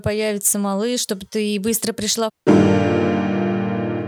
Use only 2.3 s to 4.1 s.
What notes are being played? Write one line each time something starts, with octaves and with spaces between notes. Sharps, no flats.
G2 A#2 D3 D#3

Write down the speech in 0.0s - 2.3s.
появится малыш, чтобы ты быстро пришла